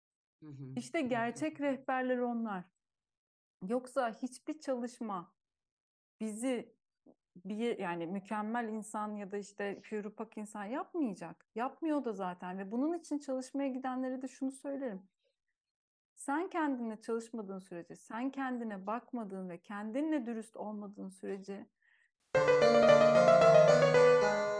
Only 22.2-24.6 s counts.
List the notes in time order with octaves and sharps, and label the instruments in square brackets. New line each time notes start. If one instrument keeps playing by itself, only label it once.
[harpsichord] D3 [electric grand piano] C5
[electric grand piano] B4
[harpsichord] A#3 [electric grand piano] D5
[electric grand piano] D5
D#5
[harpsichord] D3 [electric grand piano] D5
[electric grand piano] D#5
[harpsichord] F3 [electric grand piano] D#5
[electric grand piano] E5
[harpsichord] D#3 [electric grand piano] E5
[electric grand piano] D#5
[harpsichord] B3 [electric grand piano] D5
[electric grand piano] C#5
[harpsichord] D4 [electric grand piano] B4
[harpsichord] G#3